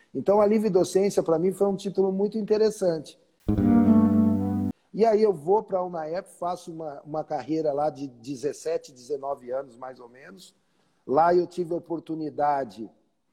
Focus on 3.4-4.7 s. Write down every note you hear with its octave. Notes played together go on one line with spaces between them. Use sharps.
G#2
G2 A#3
A3
A3
B3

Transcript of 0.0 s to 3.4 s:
Então, a livre docência, para mim, foi um título muito interessante.